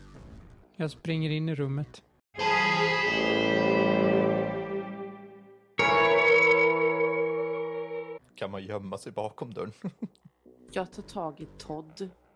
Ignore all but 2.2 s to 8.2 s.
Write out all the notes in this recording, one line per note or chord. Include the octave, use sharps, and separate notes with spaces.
G#4 C5 A5 B5
A1 G3 G4
E3 E4 A#4 C#5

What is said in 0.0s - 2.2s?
jag springer in i rummet.